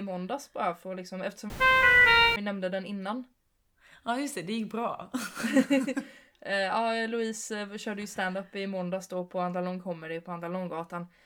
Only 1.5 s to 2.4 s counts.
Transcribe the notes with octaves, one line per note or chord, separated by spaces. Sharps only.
C5
B4
A#4